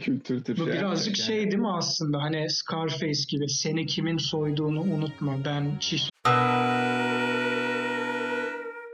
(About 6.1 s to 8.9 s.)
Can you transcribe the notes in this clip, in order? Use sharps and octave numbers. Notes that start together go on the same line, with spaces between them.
B2 D4 E4 A#4 B4 D#6 E6